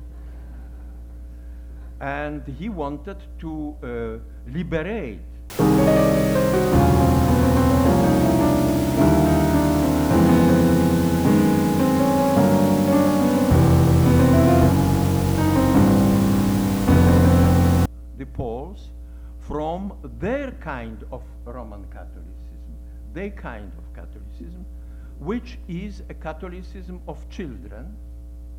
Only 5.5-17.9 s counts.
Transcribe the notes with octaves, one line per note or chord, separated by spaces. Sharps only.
C2 C3 D#3 G#4
C#5
D#5
D5
C#5
C5
F#4
E1 D2 C#3 F#3 F4
C4
B3
C4
C4
C#4
C2 C3 F3 A#3 C#4
D#4
E4
D4
D#2 D3 G3 A#3 E4
D#4
D4
C4
F2 C#3 E3 G#3 B3 C4
B3
C4
F#2 D#3 G#3 B3
C4
C#4
C#4
G2 D3 F#3 A#3
C#4
D4
C#4
B3
C4
F1 E2 C3 E3
B3
C4
E4
F4
F#1 F#2 C#3
D#4
C4
A1 G2 D3 G3
F1 F2 D3 B3
C4
C4
C4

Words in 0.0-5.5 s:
And he wanted to uh, liberate